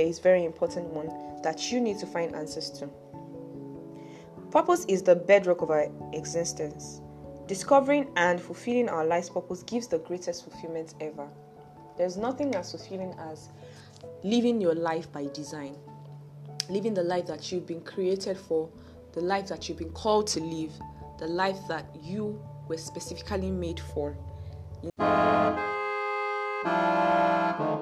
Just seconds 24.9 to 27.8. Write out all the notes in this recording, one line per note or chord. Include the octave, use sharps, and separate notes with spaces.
F2 G#2 G#3 A3 F4 G#4
G#4 C5
F3 G3 D4 E4 F4
D3 D#3 F3 A3